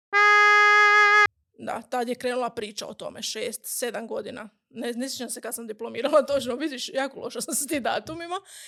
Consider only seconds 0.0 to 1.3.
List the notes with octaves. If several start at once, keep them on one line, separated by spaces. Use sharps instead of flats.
G#4